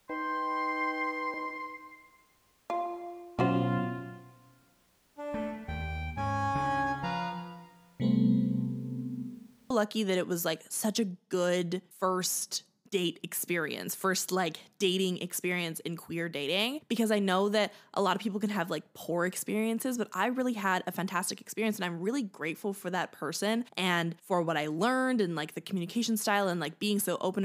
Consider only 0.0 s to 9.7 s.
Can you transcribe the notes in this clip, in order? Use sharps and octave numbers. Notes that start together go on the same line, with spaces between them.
D#4 B4 G5 C6
F4
B2 E3 F#3 B3 C#4 F4 F#4 C5
D4
A3
D#2 G5
G#2 C#4 G#5
D2 C#3 D4
F3 B4 F5 A#5
C3 G3 A3 B3 C4